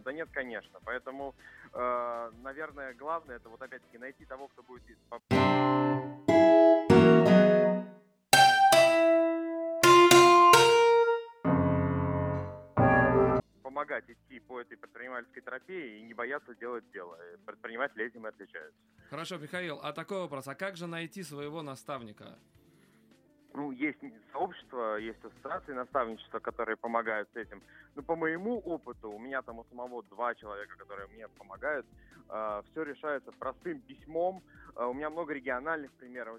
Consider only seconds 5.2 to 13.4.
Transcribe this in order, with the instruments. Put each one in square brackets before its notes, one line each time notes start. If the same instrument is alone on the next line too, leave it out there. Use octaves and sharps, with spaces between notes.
[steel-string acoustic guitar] C3 C4 D4
E4 G#4
E3 A#3 C#4 F#4 A#4
F#3 B3 G#4 D#5
[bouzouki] G5
E4
F4
F4
A#4
[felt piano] F#1 F2
[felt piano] F1 B1 [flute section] C#5 D5 G5
[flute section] G4 A4